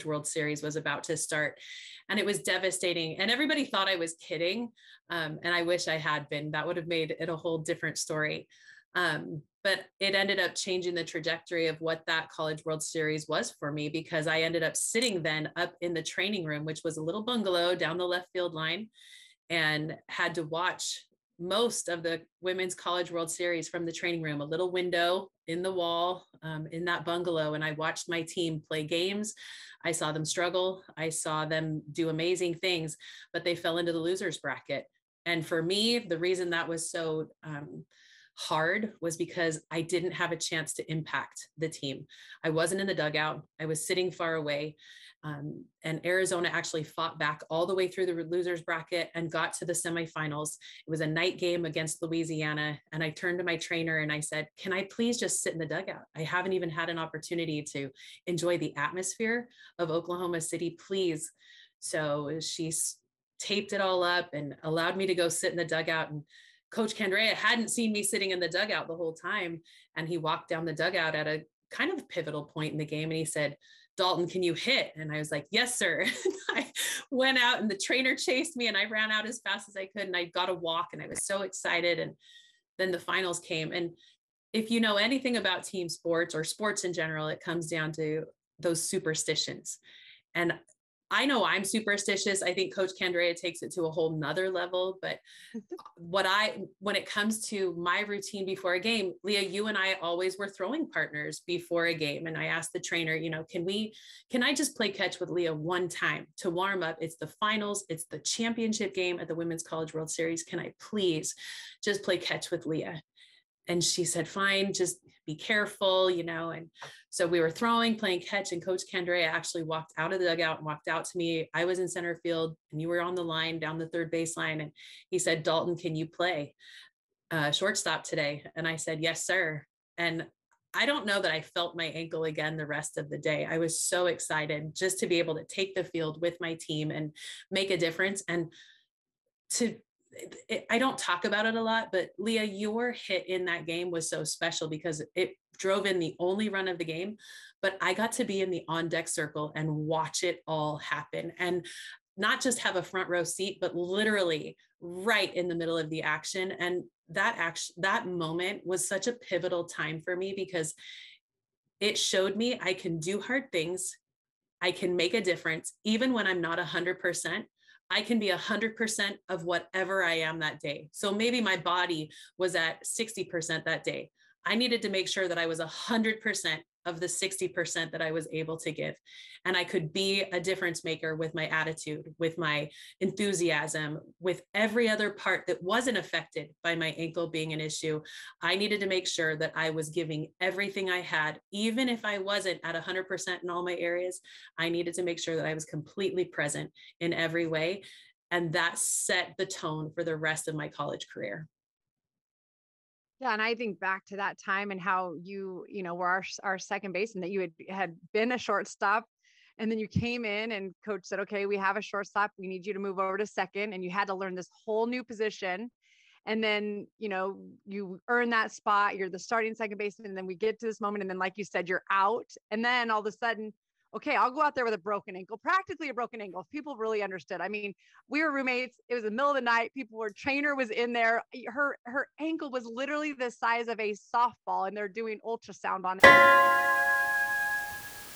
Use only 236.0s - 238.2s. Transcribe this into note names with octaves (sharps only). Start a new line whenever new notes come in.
F4 C#5 G#5 B6